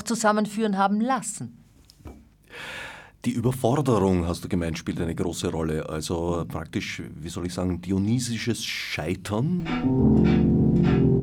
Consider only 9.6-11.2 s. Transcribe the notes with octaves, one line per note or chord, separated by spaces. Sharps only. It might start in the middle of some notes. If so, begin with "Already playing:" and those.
Already playing: E3
B3
C3
D2
F3
B3
C3
D2
F3
C2
C3